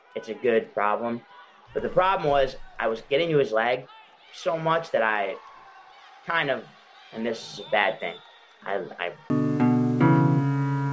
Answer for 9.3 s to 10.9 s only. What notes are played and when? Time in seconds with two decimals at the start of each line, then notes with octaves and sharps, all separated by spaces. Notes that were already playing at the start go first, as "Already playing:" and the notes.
Already playing: B2 D3
9.60 B2
10.01 C#3 E3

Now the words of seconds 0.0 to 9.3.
it's a good problem. But the problem was I was getting to his leg so much that I kind of, and this is a bad thing, I, I